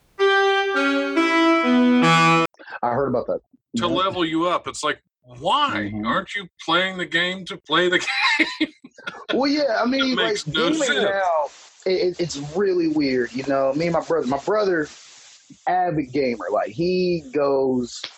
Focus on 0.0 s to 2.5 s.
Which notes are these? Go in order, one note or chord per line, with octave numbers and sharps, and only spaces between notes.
G4
C#4
E4
B3
E3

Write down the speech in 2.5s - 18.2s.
I heard about that. to level you up. It's like why Mhm. aren't you playing the game to play the game? Well, yeah, I mean, like no gaming now, it- it's really weird. You know, me and my brother, my brother, avid gamer. Like he goes